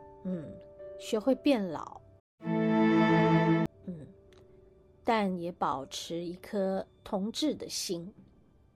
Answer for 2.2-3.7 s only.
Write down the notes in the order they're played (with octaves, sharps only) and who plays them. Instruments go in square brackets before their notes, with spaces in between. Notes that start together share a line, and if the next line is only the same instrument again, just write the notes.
[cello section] E3 A3 E4 A4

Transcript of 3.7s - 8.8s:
嗯，但也保持一颗童稚的心，